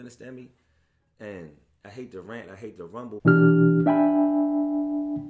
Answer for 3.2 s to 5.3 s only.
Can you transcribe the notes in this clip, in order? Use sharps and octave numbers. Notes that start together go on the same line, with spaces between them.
B2 E3 D4 G4 F6
D4 E5 G5 G#5 B5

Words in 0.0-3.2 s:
understand me? And I hate to rant, I hate to rumble,